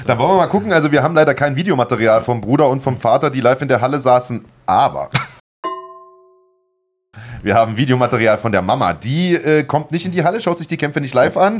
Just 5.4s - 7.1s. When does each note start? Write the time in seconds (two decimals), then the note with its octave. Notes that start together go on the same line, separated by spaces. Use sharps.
5.64 F#4 E5 C6